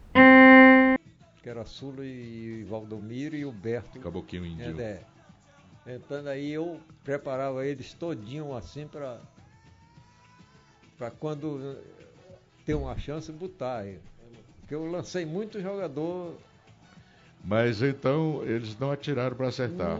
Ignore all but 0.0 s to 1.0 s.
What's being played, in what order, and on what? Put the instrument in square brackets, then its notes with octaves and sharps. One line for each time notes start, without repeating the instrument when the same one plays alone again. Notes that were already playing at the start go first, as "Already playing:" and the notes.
[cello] C4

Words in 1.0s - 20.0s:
que era Sula e Valdomiro e o Berto. Caboquinho índio. É, é. Então aí eu preparava eles todinho assim para para quando ter uma chance botar aí. Porque eu lancei muito jogador. Mas então eles não atiraram para acertar.